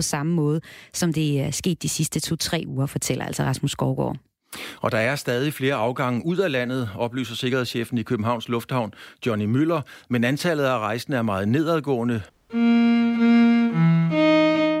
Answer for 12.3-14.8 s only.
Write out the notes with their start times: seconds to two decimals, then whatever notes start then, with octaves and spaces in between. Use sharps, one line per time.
12.53 A#3
13.18 A#3
13.74 E3
14.13 D#4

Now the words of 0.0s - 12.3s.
samme måde, som det øh, er sket de sidste to-tre uger, fortæller altså Rasmus Skovgaard. Og der er stadig flere afgange ud af landet, oplyser sikkerhedschefen i Københavns Lufthavn, Johnny Møller, men antallet af rejsende er meget nedadgående.